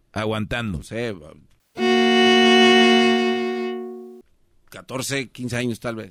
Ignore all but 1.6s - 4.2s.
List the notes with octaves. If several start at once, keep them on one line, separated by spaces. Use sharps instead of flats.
A#3 F#4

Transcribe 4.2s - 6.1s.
14, 15 años tal vez.